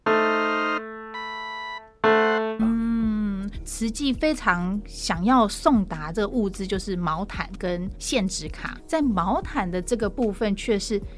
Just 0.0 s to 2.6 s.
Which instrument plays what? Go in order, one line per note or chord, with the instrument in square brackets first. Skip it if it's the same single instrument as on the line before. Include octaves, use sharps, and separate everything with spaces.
[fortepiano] A3 [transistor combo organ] D#4 C5 F6
[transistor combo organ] B5
[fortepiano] A3 [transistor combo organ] C5 F#5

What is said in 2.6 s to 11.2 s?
嗯，慈济非常想要送达这个物资，就是毛毯跟限制卡。在毛毯的这个部分，却是